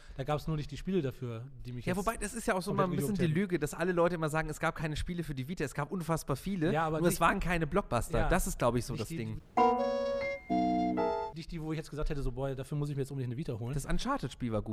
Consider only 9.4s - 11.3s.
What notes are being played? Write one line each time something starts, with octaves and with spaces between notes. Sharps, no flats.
A#3 B3 A#4 F#5 B5
C#5
C7
B1 F5
G#4 A#4 E5 A5